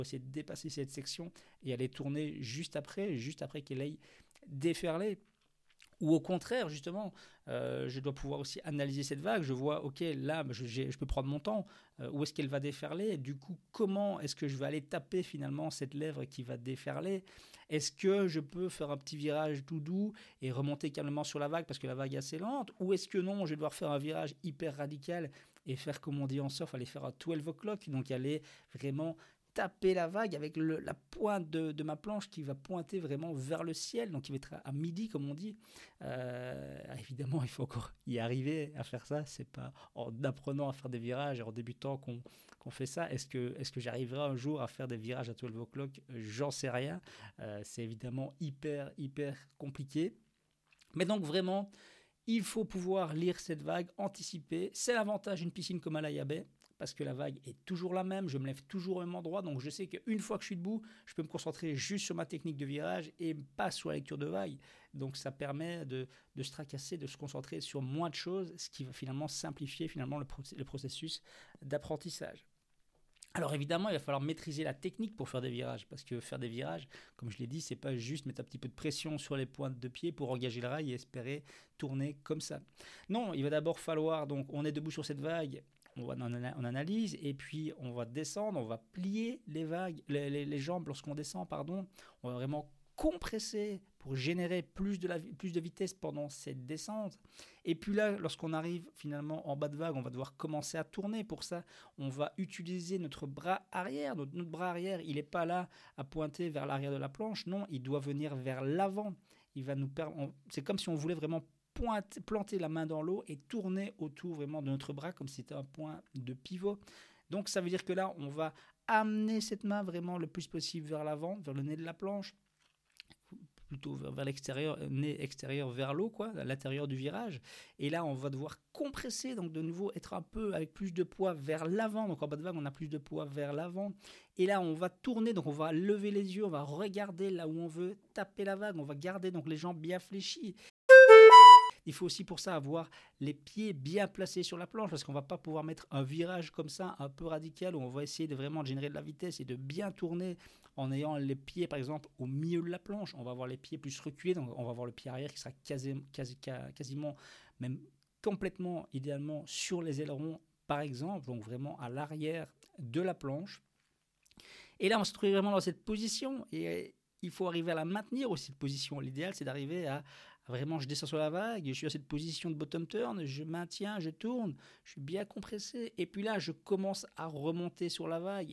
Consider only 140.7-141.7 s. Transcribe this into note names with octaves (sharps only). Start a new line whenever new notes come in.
C5
A4
B5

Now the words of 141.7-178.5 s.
Il faut aussi pour ça avoir les pieds bien placés sur la planche, parce qu'on va pas pouvoir mettre un virage comme ça, un peu radical, où on va essayer de vraiment générer de la vitesse et de bien tourner en ayant les pieds, par exemple, au milieu de la planche. On va avoir les pieds plus reculés, donc on va avoir le pied arrière qui sera quasi, quasi, quasiment, même complètement, idéalement, sur les ailerons, par exemple, donc vraiment à l'arrière de la planche. Et là, on se trouve vraiment dans cette position. Et il faut arriver à la maintenir aussi, cette position. L'idéal, c'est d'arriver à, vraiment, je descends sur la vague, je suis à cette position de bottom turn, je maintiens, je tourne, je suis bien compressé. Et puis là, je commence à remonter sur la vague.